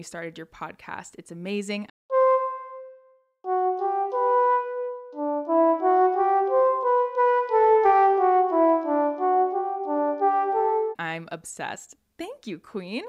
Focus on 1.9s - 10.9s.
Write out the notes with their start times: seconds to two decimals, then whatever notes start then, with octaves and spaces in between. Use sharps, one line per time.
2.12 C5
3.46 F#4
3.80 G4
4.14 B4
5.16 D4
5.48 E4
5.83 F#4
6.16 G4
6.50 C5
6.84 B4
7.17 B4
7.52 A4
7.85 G4
8.19 F#4
8.52 E4
8.86 D4
9.20 F#4
9.53 G4
9.87 D4
10.21 G4
10.54 A4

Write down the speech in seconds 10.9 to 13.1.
I'm obsessed. Thank you, Queen.